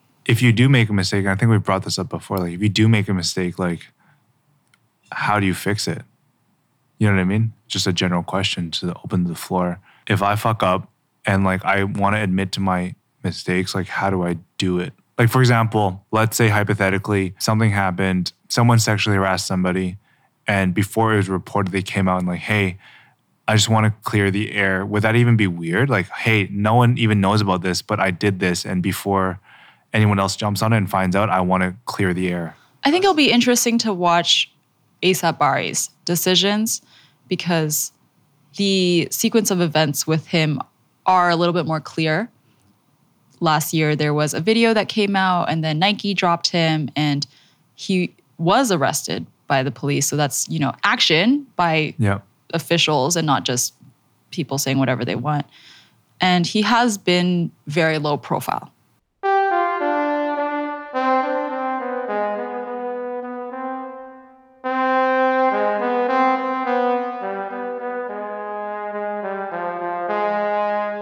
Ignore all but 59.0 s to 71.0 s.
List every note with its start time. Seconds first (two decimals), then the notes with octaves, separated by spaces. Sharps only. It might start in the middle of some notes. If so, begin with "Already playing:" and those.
59.23 G4
59.51 F4
59.80 D4
60.37 D4
60.94 C4
61.23 D4
61.51 C4
61.80 B3
62.08 G#3
62.37 B3
62.65 B3
63.23 B3
63.52 C4
64.65 C4
65.52 G#3
65.80 B3
66.08 C4
66.37 C4
66.66 B3
67.22 G3
67.51 B3
67.80 B3
68.09 G#3
68.93 G#3
69.23 G3
69.52 F3
69.80 F3
70.09 G#3